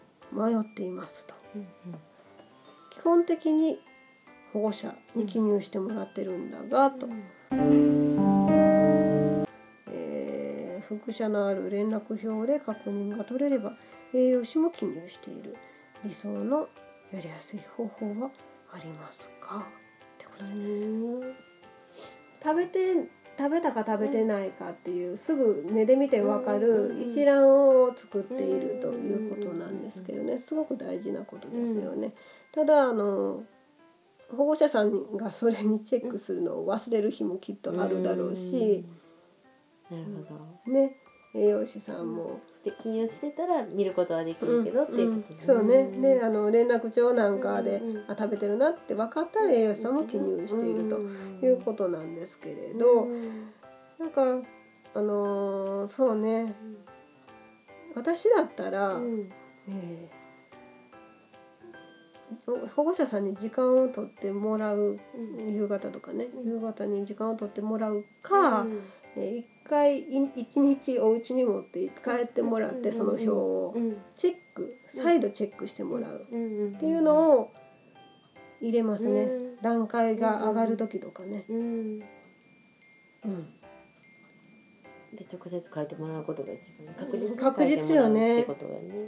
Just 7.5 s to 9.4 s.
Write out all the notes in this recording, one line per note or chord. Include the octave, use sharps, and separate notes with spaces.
C4
D3 D4
D3
G3
G3 D#4
D3
D3